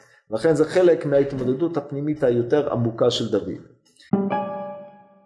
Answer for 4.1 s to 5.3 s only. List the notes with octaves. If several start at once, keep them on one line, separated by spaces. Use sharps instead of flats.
G3
D5 G#5